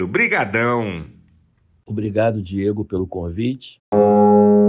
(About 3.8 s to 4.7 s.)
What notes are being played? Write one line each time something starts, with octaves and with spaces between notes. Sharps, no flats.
G#2